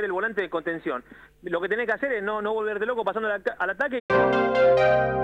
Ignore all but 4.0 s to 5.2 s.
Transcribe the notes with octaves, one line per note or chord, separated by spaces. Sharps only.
C2 C3 G3 A#3 G4 C5
C5 F5
C5 F5
D#5 G5